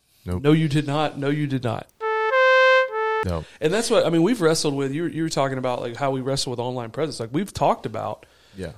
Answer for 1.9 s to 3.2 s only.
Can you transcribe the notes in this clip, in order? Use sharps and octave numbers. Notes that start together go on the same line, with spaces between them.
A4
C5
A4